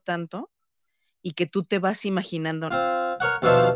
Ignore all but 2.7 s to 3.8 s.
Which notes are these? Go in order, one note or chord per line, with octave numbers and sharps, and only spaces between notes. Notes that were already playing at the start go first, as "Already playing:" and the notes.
C4 F4
A#4 C#5 F#5
D#2 B2 F3 D4 F4 E5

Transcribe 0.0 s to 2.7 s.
tanto y que tú te vas imaginando,